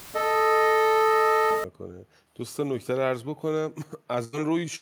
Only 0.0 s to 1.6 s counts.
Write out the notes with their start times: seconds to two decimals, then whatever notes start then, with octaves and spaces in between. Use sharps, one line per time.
0.15 A4 D#5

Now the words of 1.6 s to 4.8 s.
نکنه. دوستان نکته عرض بکنم از آن روی